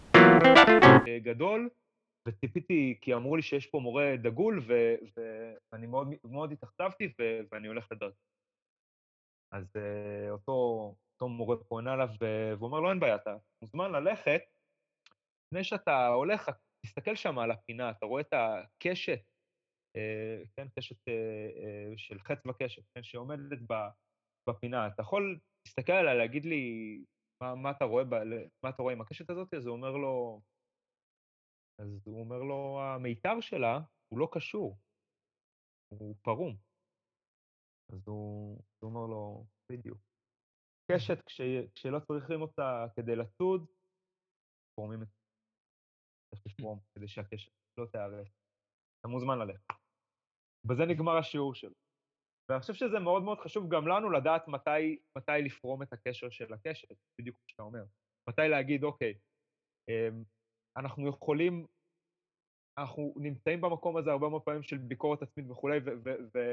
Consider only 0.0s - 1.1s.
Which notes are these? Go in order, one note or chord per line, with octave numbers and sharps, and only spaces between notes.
E3 F#3 A#3 B3 F4
E3 C4
E4 D5 F5 F#5 A5
A3 F4
A2 C3 C#4 F#4